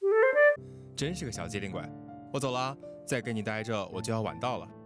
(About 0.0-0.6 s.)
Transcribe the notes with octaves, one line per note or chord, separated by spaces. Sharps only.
G4
A4
C5
D5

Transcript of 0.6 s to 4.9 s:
真是个小机灵鬼。我走了，再跟你待着我就要晚到了。